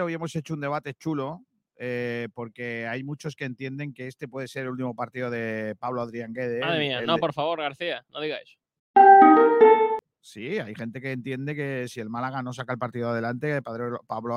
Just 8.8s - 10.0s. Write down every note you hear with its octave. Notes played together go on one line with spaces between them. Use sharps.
G4
D#4
A#4
A4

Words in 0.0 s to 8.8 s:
Hoy hemos hecho un debate chulo eh, porque hay muchos que entienden que este puede ser el último partido de Pablo Adrián Guede. Madre mía, el no, por favor, García, no diga eso.